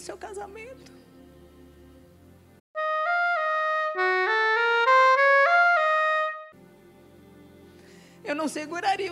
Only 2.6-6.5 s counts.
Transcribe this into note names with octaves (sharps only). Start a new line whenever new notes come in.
D#5
F5
D#5
F#4
A4
A#4
C5
C#5
F5
D#5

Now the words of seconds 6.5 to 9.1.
Eu não seguraria